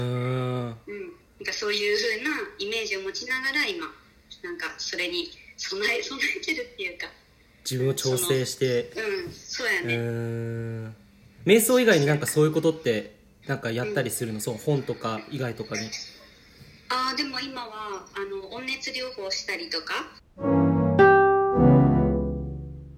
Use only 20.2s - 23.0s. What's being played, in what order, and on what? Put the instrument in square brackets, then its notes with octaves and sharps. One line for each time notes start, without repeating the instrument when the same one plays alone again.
[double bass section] G2 E3 A#3 C#4
[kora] G4
[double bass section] C#2 C#3 E3 B3